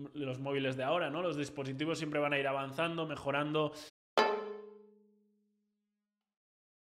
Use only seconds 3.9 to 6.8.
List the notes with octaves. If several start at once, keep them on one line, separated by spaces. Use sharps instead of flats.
G#3 A4